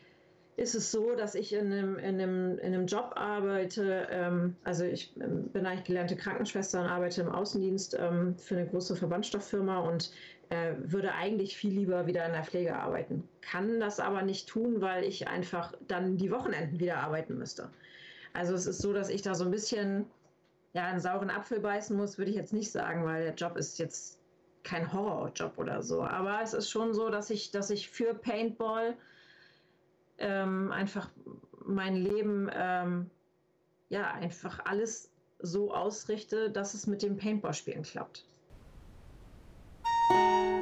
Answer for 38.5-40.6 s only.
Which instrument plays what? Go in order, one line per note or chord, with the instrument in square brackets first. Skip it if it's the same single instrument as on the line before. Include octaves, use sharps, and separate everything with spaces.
[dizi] A#5
[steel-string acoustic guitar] G#3 F#4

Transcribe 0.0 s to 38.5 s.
ist es so, dass ich in einem, in einem, in einem Job arbeite. Ähm, also ich ähm, bin eigentlich gelernte Krankenschwester und arbeite im Außendienst ähm, für eine große Verbandstofffirma und äh, würde eigentlich viel lieber wieder in der Pflege arbeiten. Kann das aber nicht tun, weil ich einfach dann die Wochenenden wieder arbeiten müsste. Also es ist so, dass ich da so ein bisschen ja, einen sauren Apfel beißen muss, würde ich jetzt nicht sagen, weil der Job ist jetzt kein Horrorjob oder so. Aber es ist schon so, dass ich, dass ich für Paintball ähm, einfach mein Leben, ähm, ja, einfach alles so ausrichte, dass es mit dem Paintball-Spielen klappt.